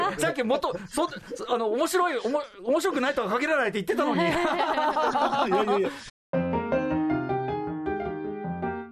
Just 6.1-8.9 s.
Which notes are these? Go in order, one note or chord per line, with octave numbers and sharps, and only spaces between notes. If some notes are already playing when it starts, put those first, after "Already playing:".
F2 C4 C5
G#3 A#3 A#4
D#3 C4 C5
D#3 D#4 D#5
C3 F4 F5
C3 G4 G5
D#3 G#4 G#5
D#3
G#3 G4 G5
F5
D#3 G4 G5
G#3
F2
A#3 G4 G5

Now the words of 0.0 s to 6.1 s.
き、さっき、もっと、そ、そあの、面白い、おも、面白くないとは限らないって言ってたのに。いやいやいや、